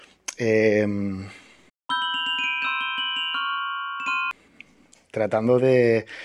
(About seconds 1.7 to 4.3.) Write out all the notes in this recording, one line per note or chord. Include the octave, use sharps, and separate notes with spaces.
B5 E6 G6 G7
F#7
F7
F7
D#7
D7
C6 E6 G6 E7
G7
F#7
F7
C#6 F6
E7
C6 F6 D#7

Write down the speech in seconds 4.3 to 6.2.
tratando de,